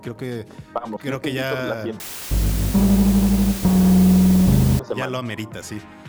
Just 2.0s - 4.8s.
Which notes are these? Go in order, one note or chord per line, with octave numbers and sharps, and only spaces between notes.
G#1 G2
A1 G3 G#3
E1 F#3
G#1 E2 C3 G#3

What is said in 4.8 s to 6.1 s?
ya lo amerita, sí.